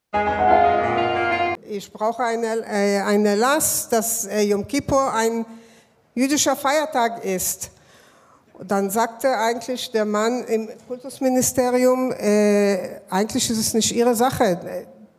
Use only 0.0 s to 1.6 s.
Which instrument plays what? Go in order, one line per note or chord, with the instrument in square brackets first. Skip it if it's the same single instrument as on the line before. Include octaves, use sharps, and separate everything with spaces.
[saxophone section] G#3 [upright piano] G#5
[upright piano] G#5
[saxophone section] G#3
[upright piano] F#5
[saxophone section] F4 [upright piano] F5
[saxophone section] G#3
A#2
F4
A#3
F4